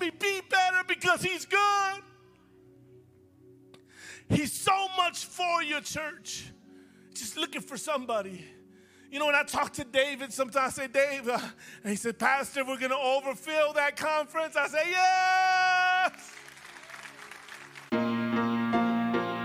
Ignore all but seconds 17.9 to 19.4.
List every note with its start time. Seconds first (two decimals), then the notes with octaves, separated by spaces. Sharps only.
17.92 A#2 A#3 D#5
18.32 A#2 A#3
18.73 A#2 F3 A#3 F5
19.13 A#2 F3 A#3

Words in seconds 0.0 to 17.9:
me be better because He's good. He's so much for your church. Just looking for somebody. You know, when I talk to David, sometimes I say, Dave, uh, and he said, Pastor, we're going to overfill that conference. I say, yes.